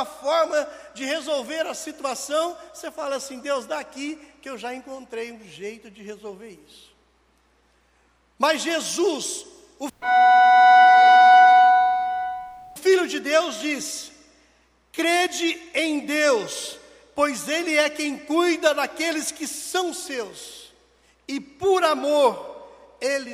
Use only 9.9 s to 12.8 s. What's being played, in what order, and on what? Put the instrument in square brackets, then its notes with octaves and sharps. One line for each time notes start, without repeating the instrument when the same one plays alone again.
[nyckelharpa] F#5 B5